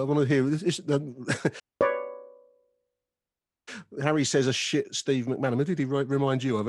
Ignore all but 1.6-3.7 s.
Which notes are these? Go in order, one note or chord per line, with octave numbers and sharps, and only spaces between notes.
B4 C#5 D5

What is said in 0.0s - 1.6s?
I want to hear. This, this, um,